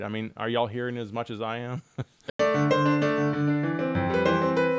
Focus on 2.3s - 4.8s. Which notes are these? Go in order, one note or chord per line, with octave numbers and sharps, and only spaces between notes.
A3 D5
D3
D3 C5
D4
A3 D5
D3
D3
D4
E3
C4
F2
G3 B4
E3 C5
C4
B4